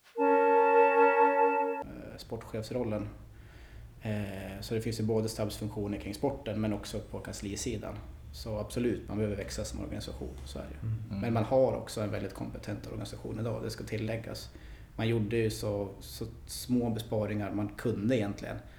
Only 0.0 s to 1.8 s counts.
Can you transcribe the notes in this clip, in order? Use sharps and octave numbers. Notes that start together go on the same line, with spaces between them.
C#4 A#4 A5